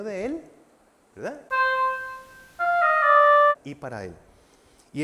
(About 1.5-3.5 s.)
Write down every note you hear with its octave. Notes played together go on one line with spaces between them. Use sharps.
C5
F5
D#5
D5